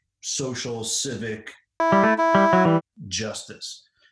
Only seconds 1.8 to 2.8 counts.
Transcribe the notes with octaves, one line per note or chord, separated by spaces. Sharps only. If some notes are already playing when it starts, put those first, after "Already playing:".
Already playing: E4
G3
A3
E4
G3
F#3
E3 G3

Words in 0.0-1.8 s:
social civic